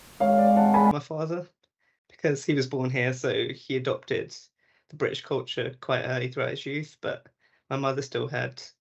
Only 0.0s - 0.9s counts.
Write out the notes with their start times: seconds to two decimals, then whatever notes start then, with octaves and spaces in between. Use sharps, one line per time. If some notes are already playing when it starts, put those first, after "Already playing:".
0.20 G#3 C#5 F5
0.38 D5
0.56 F#5 A5
0.74 G#5 B5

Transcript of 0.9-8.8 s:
my father because he was born here, so he adopted the British culture quite early throughout his youth, but my mother still had